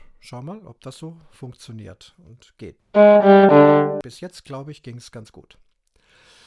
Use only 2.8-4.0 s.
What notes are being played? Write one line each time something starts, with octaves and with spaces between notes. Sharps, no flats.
G#3
G3
D3